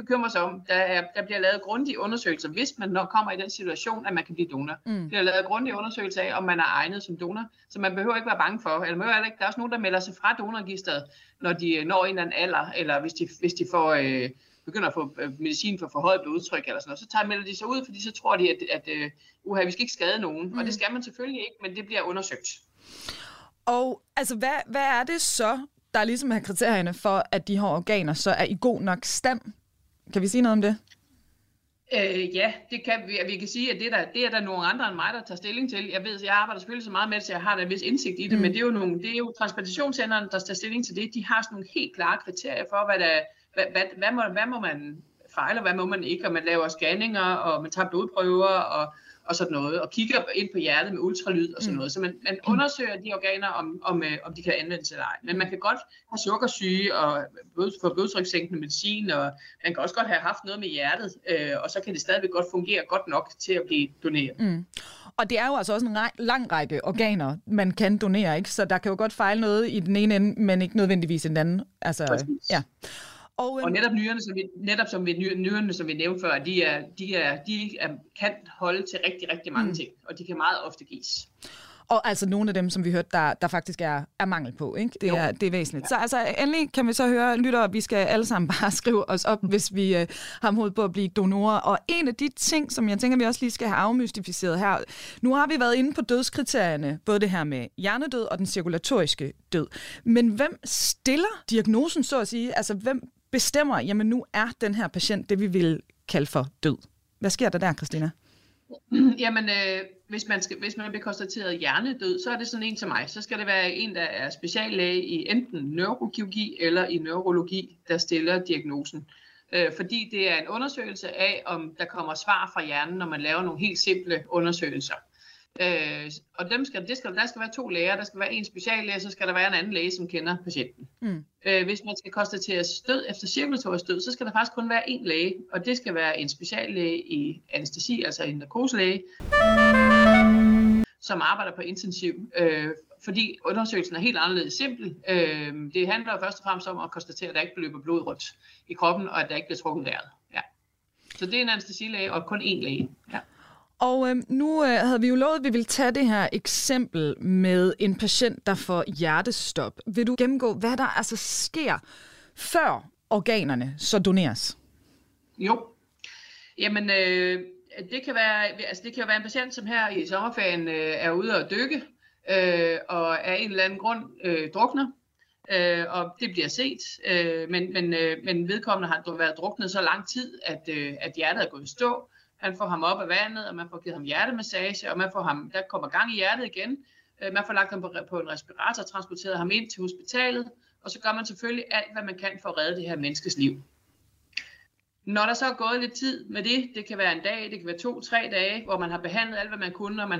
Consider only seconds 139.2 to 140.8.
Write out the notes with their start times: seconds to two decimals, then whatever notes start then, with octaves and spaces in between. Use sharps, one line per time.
139.32 D5
139.40 A3 E5
139.56 D5
139.73 C5
139.89 D5
140.05 E5
140.13 F#5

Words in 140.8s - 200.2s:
som arbejder på intensiv, øh, fordi undersøgelsen er helt anderledes simpel. Øh, det handler først og fremmest om at konstatere, at der ikke løber blod rundt i kroppen, og at der ikke bliver trukket vejret. Ja. Så det er en anestesilæge, og kun én læge. Ja. Og øh, nu øh, havde vi jo lovet, at vi ville tage det her eksempel med en patient, der får hjertestop. Vil du gennemgå, hvad der altså sker, før organerne så doneres? Jo. Jamen, øh, det, kan være, altså, det kan jo være en patient, som her i sommerferien øh, er ude at dykke, øh, og af en eller anden grund øh, drukner. Øh, og det bliver set, øh, men, men, øh, men vedkommende har været druknet så lang tid, at, øh, at hjertet er gået i stå, han får ham op af vandet, og man får givet ham hjertemassage, og man får ham, der kommer gang i hjertet igen. Øh, man får lagt ham på, på en respirator, transporteret ham ind til hospitalet, og så gør man selvfølgelig alt, hvad man kan for at redde det her menneskes liv. Når der så er gået lidt tid med det, det kan være en dag, det kan være to, tre dage, hvor man har behandlet alt, hvad man kunne, og man